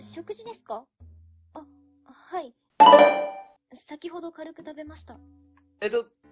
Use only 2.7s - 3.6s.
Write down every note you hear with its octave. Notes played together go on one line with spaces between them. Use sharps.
A5
B5
D5
G5